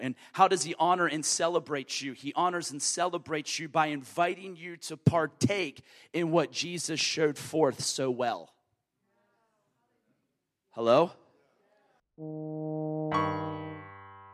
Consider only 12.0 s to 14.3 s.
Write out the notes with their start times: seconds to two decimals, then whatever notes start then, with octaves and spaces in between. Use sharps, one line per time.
12.20 D#3
13.12 G2 C#6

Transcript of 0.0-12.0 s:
And how does he honor and celebrate you? He honors and celebrates you by inviting you to partake in what Jesus showed forth so well. Hello?